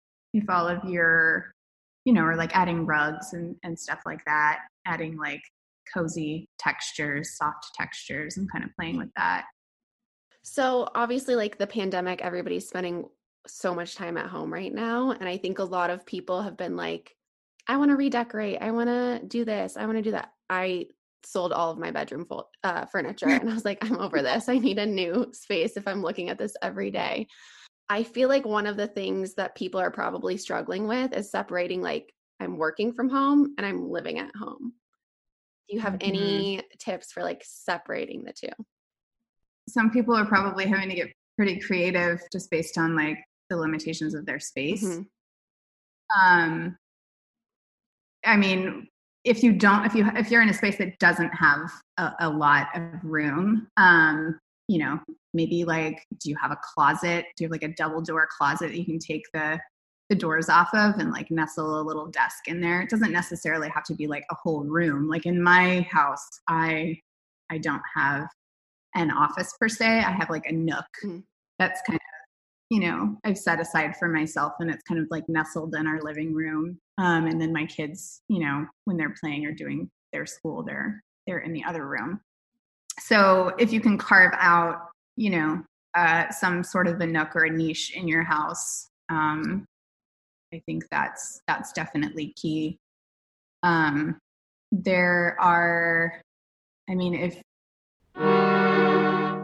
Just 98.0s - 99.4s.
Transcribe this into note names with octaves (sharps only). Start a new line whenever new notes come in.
D#3 G3 F#4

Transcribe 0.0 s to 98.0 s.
If all of your, you know, or like adding rugs and, and stuff like that, adding like cozy textures, soft textures, and kind of playing with that. So, obviously, like the pandemic, everybody's spending so much time at home right now. And I think a lot of people have been like, I want to redecorate. I want to do this. I want to do that. I sold all of my bedroom full, uh, furniture and I was like, I'm over this. I need a new space if I'm looking at this every day. I feel like one of the things that people are probably struggling with is separating like I'm working from home and I'm living at home. Do you have mm-hmm. any tips for like separating the two? Some people are probably having to get pretty creative just based on like the limitations of their space. Mm-hmm. Um I mean, if you don't if you if you're in a space that doesn't have a, a lot of room um you know maybe like do you have a closet? Do you have like a double door closet that you can take the the doors off of and like nestle a little desk in there? It doesn't necessarily have to be like a whole room. Like in my house i i don't have an office per se. I have like a nook mm-hmm. that's kind of you know i've set aside for myself and it's kind of like nestled in our living room um, and then my kids, you know, when they're playing or doing their school, they're they're in the other room. So if you can carve out, you know, uh, some sort of a nook or a niche in your house, um, I think that's that's definitely key. Um, there are, I mean, if